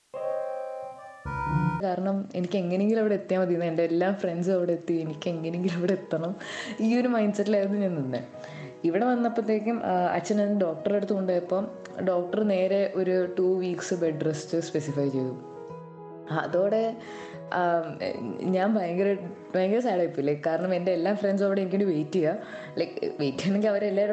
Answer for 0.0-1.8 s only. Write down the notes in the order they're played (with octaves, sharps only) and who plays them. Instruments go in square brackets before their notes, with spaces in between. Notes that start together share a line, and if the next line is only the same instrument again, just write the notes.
[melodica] C4 [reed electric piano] C5 C#5 D#5
[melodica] D5
[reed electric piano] C#2 [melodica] A#4 B4
[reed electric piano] D3 E3 F3